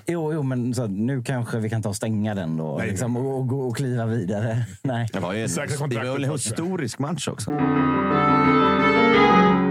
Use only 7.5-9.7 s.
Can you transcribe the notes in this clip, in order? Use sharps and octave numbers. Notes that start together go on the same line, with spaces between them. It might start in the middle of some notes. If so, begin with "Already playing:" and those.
Already playing: D3
F2
F2
G3
D3 A4
F2
F2
G3
C#3 A4
A#3
C#2 G#4
F#3
C#3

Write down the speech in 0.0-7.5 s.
Jo, jo, men så, nu kanske vi kan ta och stänga den då. Nej, liksom, och, och, gå och kliva vidare. Nej. Det var ju en, det var en historisk match också.